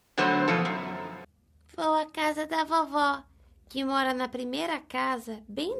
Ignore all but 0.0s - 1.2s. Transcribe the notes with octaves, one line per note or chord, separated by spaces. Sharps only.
D3 F#3 A3 B3 C5
B2 F3 A4
F#2